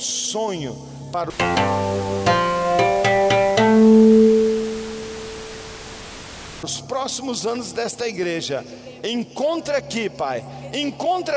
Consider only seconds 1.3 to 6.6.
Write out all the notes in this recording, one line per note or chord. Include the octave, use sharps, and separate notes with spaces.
F2
G2
F3
G3
G3
G3
A3